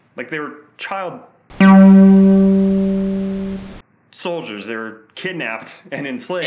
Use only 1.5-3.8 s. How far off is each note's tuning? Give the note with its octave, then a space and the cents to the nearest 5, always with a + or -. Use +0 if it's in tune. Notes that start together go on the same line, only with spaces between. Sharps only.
G3 -20